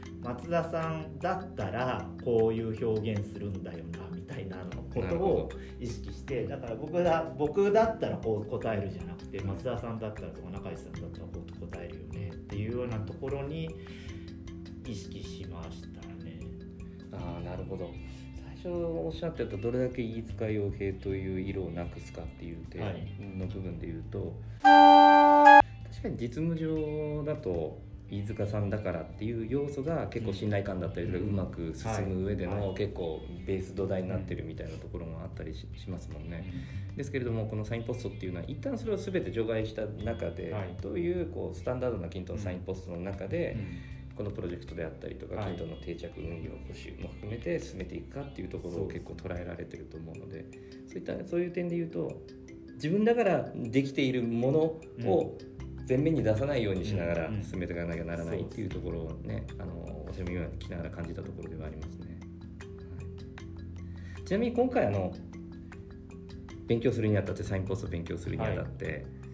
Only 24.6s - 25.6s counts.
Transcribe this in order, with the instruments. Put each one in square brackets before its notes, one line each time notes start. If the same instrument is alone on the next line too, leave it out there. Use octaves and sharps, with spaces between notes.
[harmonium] D4 [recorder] G5
[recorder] G#5